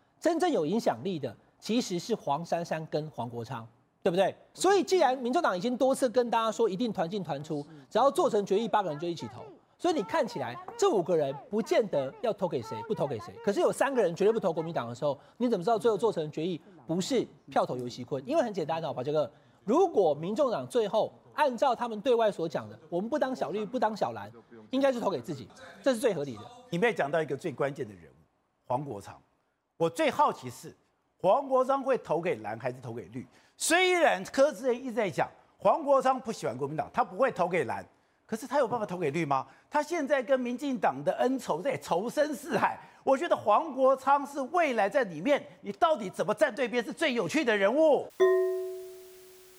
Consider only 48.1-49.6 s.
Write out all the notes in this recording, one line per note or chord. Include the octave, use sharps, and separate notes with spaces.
F#4 E5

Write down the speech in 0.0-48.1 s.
真正有影响力的其实是黄珊珊跟黄国昌。对不对？所以既然民众党已经多次跟大家说一定团进团出，只要做成决议，八个人就一起投。所以你看起来这五个人不见得要投给谁，不投给谁。可是有三个人绝对不投国民党的时候，你怎么知道最后做成决议不是票投游锡堃？因为很简单哦，宝杰哥，如果民众党最后按照他们对外所讲的，我们不当小绿，不当小蓝，应该是投给自己，这是最合理的。里面讲到一个最关键的人物黄国昌，我最好奇是黄国昌会投给蓝还是投给绿？虽然柯志恩一直在讲黄国昌不喜欢国民党，他不会投给蓝，可是他有办法投给绿吗？他现在跟民进党的恩仇在仇深似海。我觉得黄国昌是未来在里面，你到底怎么站对边是最有趣的人物。